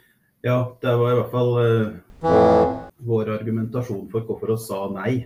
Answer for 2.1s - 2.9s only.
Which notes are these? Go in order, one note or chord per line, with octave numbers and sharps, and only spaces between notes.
F2 A2 E3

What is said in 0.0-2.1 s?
Ja, det var i hvert fall uh,